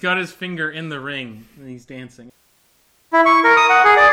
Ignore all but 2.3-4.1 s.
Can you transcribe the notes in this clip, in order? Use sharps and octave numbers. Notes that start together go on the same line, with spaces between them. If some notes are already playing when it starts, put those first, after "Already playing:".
E4
C#6
A#4
D#6
F#5
G#4
D5